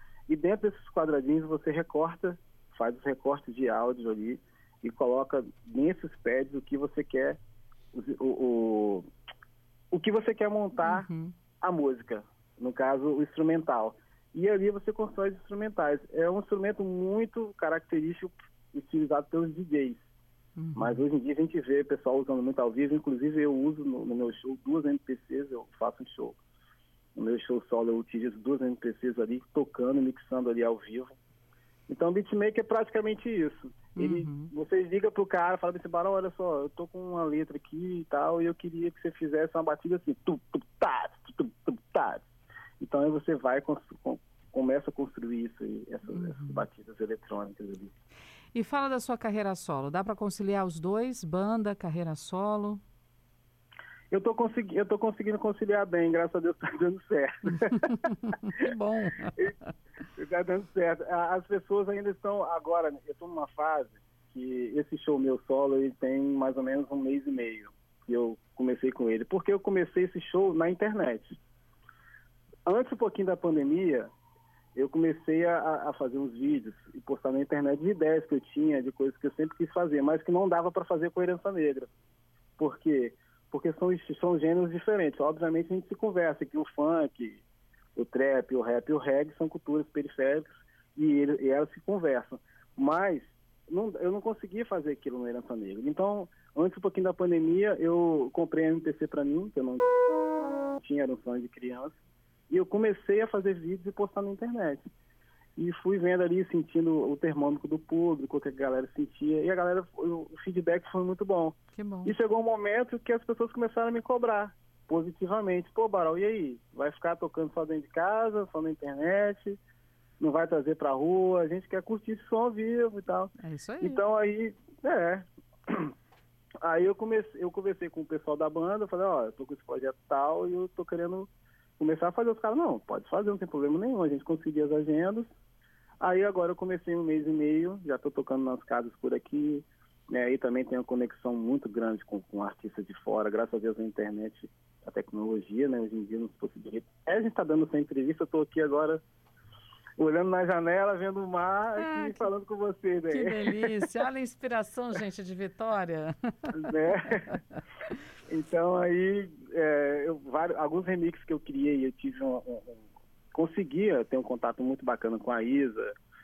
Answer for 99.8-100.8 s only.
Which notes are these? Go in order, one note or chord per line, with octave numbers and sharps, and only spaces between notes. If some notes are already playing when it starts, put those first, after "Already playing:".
Already playing: B4
D#4
C#4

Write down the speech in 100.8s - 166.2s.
tinha, era um sonho de criança, e eu comecei a fazer vídeos e postar na internet e fui vendo ali, sentindo o termômetro do público, o que a galera sentia, e a galera, o feedback foi muito bom. bom. E chegou um momento que as pessoas começaram a me cobrar positivamente. Pô, Barol, e aí? Vai ficar tocando só dentro de casa, só na internet? Não vai trazer pra rua? A gente quer curtir esse som ao vivo e tal. É isso aí. Então aí, é. Aí eu comecei, eu conversei com o pessoal da banda, falei, ó, eu tô com esse projeto tal e eu tô querendo começar a fazer. Os caras, não, pode fazer, não tem problema nenhum. A gente conseguia as agendas Aí agora eu comecei um mês e meio, já estou tocando nas casas por aqui, né? E também tenho uma conexão muito grande com, com artistas de fora, graças a Deus a internet, a tecnologia, né? Hoje em dia nos possibilita. É, a gente está dando essa entrevista, eu estou aqui agora olhando na janela, vendo o mar ah, e que, falando com vocês. Né? Que delícia! Olha a inspiração, gente, de Vitória. né? Então aí, é, eu, vários, alguns remixes que eu criei, eu tive um, um conseguia ter um contato muito bacana com a Isa,